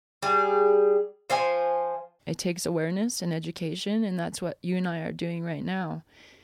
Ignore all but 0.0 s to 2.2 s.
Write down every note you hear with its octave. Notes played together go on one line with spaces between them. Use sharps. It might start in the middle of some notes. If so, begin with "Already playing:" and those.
G3 G#4
F3 C5 G#5